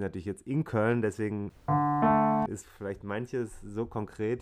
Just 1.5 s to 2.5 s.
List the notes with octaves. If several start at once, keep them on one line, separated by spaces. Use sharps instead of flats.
D3
A3